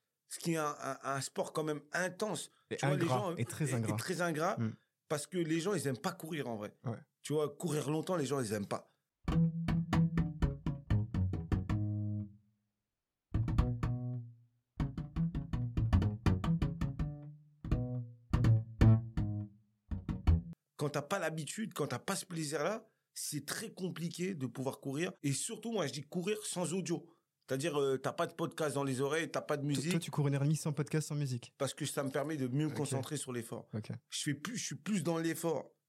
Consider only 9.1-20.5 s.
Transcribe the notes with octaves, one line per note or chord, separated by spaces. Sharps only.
D3
E3
E3
E3
D3
C#3
C#3
G#2
F#2
E2
F#2
G#2
A2
A2
B2
B2
C#3
D3
E3
C#3
B2
A2
F#2
G#2
F#2
E3
C#3
C#3
D3
A2
B2
B2
A2
A2
G#2
F#2
F#2
E2